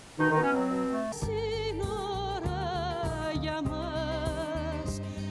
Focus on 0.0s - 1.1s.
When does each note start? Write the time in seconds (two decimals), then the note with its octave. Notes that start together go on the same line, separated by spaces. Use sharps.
0.18 B2 D#3 D#4
0.30 D#3 D#4
0.36 B2
0.42 C#4
0.53 F#3 C4
0.70 B2
0.87 A3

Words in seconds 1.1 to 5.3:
σύνορα για μας.